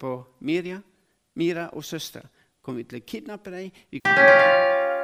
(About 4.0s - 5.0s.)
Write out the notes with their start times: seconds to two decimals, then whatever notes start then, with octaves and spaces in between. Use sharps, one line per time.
4.05 G4
4.16 C#4
4.28 F4
4.39 F5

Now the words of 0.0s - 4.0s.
på Mirja, Mira og søstera. Kommer vi til å kidnappe dem, vi